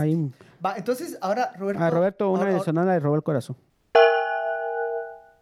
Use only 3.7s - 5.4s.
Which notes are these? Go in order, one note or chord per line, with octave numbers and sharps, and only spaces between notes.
A#4 E5 G5 G#5 F#6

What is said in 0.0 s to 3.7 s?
Ahí. Va, entonces, ahora, Roberto. A Roberto, una ahora- venezolana le robó el corazón.